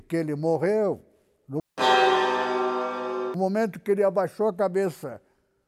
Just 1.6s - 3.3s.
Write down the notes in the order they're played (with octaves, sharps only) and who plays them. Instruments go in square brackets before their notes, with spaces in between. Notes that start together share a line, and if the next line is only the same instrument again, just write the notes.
[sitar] G#2 B2 G3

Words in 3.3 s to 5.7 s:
momento que ele abaixou a cabeça